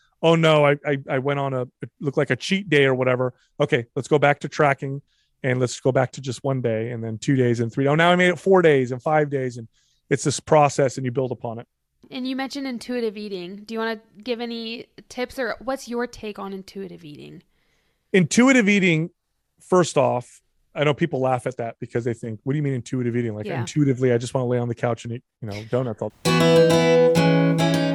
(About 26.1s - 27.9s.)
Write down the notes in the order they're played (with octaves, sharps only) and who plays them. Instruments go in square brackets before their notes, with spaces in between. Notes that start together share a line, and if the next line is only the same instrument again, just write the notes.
[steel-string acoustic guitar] E3 B3 F#4
E4
D#4
E3 B3 E4
E3 G#3 C#4
E3 G#3 C#4 E4
D#4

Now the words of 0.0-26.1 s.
Oh no, I I, I went on a it looked like a cheat day or whatever. Okay, let's go back to tracking and let's go back to just one day and then two days and three. Oh, now I made it four days and five days and it's this process and you build upon it. And you mentioned intuitive eating. Do you want to give any tips or what's your take on intuitive eating? Intuitive eating, first off, I know people laugh at that because they think, what do you mean intuitive eating? Like yeah. intuitively, I just want to lay on the couch and eat, you know, donuts all